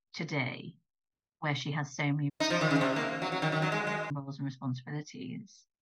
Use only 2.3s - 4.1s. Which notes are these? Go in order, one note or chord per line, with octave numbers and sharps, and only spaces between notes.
D#4
F3
D#3
C#3
C3
A#3
F#3
F#3
D#3
D#3
F#3
G#3
G#3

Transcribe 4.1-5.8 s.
roles and responsibilities,